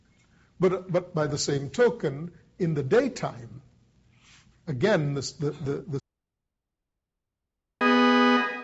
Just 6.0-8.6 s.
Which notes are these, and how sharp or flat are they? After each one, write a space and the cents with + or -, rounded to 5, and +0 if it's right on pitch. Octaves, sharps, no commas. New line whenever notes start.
B3 +0 G#4 -25 D#5 +0